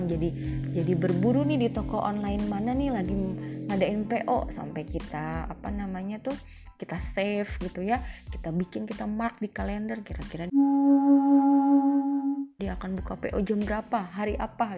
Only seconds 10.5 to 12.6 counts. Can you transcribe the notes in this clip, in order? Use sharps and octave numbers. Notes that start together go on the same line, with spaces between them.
C#4